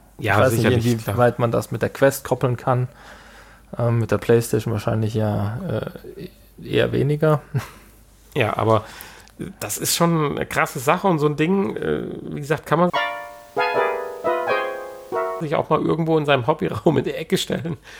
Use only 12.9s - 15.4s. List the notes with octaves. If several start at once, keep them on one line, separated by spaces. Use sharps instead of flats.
D5 F5 A#5 B5 C#6
G#4 B4 F5 F#5 G#5 A5
G4 G#4 A#4 B4 D5 E5
F4 B4 D#5 E5
G#4 C5 C#5 D#5 G5 G#5
F#4 A#4 E5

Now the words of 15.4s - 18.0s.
sich auch mal irgendwo in seinem Hobbyraum in die Ecke stellen,